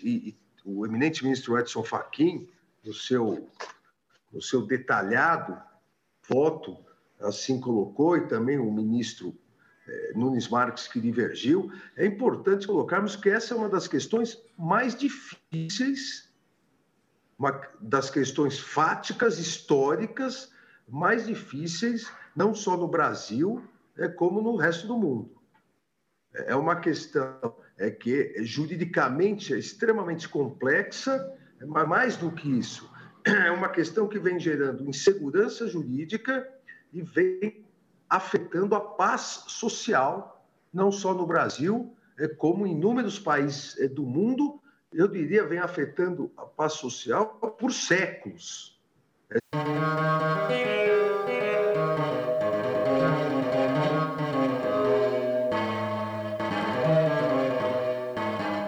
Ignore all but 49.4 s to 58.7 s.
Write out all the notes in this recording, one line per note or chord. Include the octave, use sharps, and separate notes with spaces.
D3
D3
D#3
D#3
D#3
G3
B3
G#3
G3
B3
G#3
G3
D#3
D3
B2
G#2
G#2
B2
G#2
C3
D#3
D3
C3
B2
C3
C3
D3
F3
D#3
D3
C3
B2
G#2
C3
B2
G#2
G#2
G2
G#2
B2
D#3
D3
B2
C3
B2
G#2
B2
G#2
G2